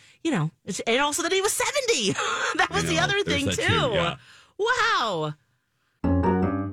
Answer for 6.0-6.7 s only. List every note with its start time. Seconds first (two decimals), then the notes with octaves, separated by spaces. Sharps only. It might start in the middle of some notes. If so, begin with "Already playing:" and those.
6.04 F2 C#4
6.23 F#2 F#4 A#4
6.42 G2 C#4